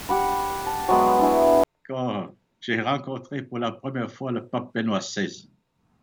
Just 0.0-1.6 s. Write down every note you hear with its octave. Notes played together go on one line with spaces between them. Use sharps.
G4 F#5 B5
A5
F#3 G#3 B3
D4 E4 G#4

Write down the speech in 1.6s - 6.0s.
quand j'ai rencontré pour la première fois le pape Benoît XVI.